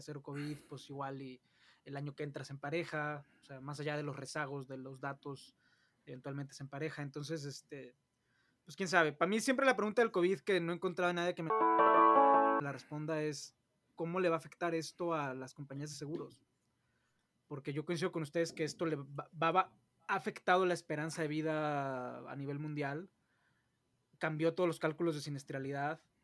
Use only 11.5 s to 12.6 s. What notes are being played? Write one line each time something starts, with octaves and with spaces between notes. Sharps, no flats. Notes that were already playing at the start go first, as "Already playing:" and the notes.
Already playing: A3 F#5
E4
A3 D5
E5
E4 D5
C#4
A3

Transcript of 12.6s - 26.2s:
la responda es cómo le va a afectar esto a las compañías de seguros. Porque yo coincido con ustedes que esto le va, va- va- ha afectado la esperanza de vida a nivel mundial, cambió todos los cálculos de siniestralidad.